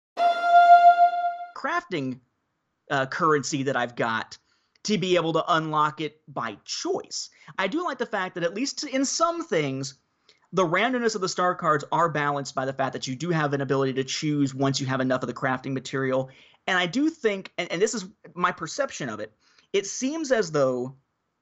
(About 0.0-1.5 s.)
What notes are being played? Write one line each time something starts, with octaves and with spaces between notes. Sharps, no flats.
F5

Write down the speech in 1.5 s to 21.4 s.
crafting uh, currency that I've got to be able to unlock it by choice. I do like the fact that at least in some things, the randomness of the star cards are balanced by the fact that you do have an ability to choose once you have enough of the crafting material. And I do think, and, and this is my perception of it, it seems as though